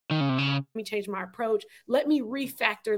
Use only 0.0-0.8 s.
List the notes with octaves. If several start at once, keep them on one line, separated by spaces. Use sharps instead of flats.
D#3
C#3
C3
C#3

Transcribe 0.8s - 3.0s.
me change my approach. Let me refactor.